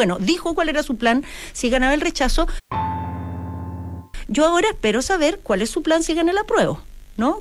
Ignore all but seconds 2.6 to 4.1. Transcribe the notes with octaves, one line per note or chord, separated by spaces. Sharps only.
F2 G#2 B2 A5 C6